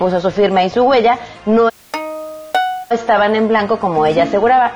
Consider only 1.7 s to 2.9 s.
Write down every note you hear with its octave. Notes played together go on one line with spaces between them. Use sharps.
D#4
F#5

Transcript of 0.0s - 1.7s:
puso su firma y su huella no